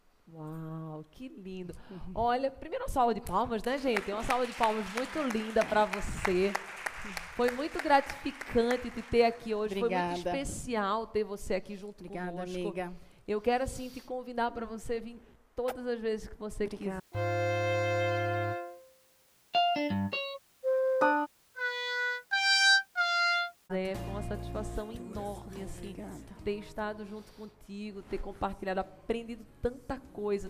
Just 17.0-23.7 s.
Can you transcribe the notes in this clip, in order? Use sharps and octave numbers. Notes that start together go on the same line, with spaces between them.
G#2 F4 C5
F5
D4
G2
C#5
C5
D4 D#6
B4
G5
F5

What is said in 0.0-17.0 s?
Uau, que lindo. Olha, primeiro uma salva de palmas, né, gente? Uma salva de palmas muito linda para você. Foi muito gratificante te ter aqui hoje. Foi Obrigada. muito especial ter você aqui junto Obrigada, conosco. amiga. Eu quero, assim, te convidar para você vir todas as vezes que você Obrigada.